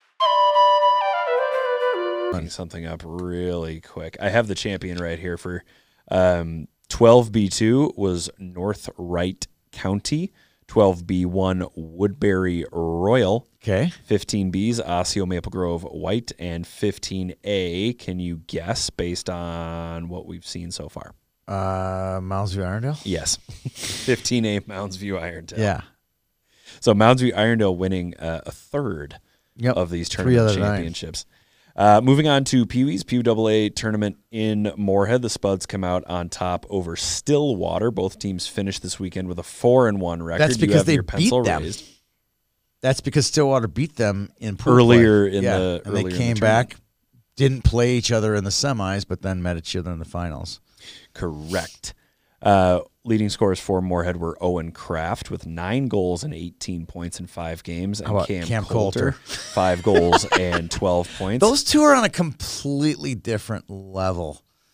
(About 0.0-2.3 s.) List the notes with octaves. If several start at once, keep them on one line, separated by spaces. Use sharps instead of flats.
E5 C6
D5 B5
B5
B5
G5
F5
B4 E5
C5 D5
C5
B4
B4
F4